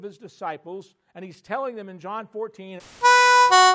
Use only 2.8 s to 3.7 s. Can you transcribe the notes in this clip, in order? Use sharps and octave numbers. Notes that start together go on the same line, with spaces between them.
B4
F#4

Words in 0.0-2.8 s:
his disciples, and he's telling them in John 14